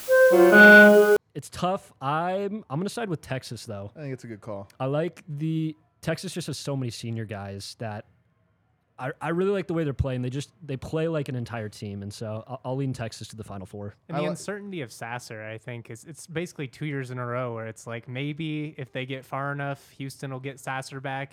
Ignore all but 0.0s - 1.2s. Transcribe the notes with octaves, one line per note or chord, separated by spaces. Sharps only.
C5
F#3 F4
G#3 F#6
G#4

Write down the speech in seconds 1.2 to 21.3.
it's tough. I'm I'm gonna side with Texas though. I think it's a good call. I like the Texas just has so many senior guys that I, I really like the way they're playing. They just they play like an entire team, and so I'll, I'll lean Texas to the Final Four. And the li- uncertainty of Sasser, I think, is it's basically two years in a row where it's like maybe if they get far enough, Houston will get Sasser back,